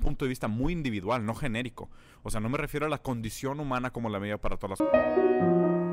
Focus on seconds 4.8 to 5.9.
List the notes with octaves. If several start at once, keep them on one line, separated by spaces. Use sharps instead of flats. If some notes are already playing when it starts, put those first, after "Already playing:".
Already playing: D#4 C#5
B3 D#5
F#4
F3
D#4